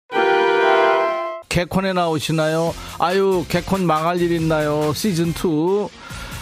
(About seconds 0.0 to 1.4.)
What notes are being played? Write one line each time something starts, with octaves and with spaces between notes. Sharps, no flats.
F4 G4 A#4 B4 G5
E5 C6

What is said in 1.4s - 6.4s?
개콘에 나오시나요? 아유 개콘 망할 일 있나요? 시즌2